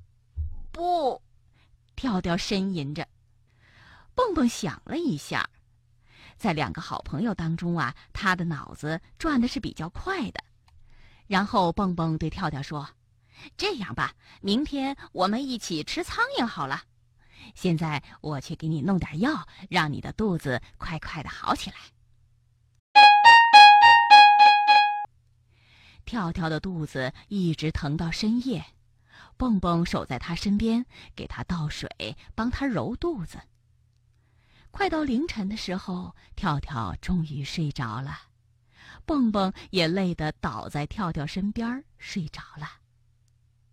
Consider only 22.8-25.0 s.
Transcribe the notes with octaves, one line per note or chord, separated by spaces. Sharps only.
G#5
A#5
G#5
A#5
G#5
G#5
G#5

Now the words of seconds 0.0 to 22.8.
不，跳跳呻吟着。蹦蹦想了一下，在两个好朋友当中啊，他的脑子转的是比较快的。然后蹦蹦对跳跳说：“这样吧，明天我们一起吃苍蝇好了。现在我去给你弄点药，让你的肚子快快的好起来。”